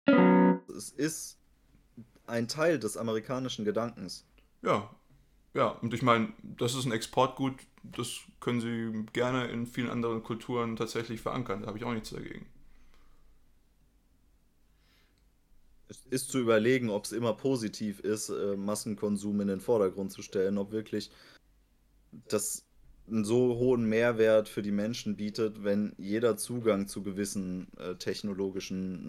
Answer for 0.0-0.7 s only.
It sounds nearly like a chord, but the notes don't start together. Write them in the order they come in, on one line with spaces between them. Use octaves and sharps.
C#4 B3 F#3